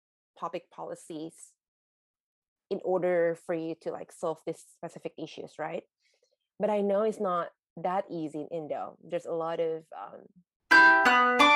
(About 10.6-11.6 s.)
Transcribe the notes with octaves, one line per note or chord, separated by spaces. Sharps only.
E4 G4 G6
B3 F#6
D4 D6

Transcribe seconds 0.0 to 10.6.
public policies in order for you to like solve these specific issues right but i know it's not that easy in indo there's a lot of um,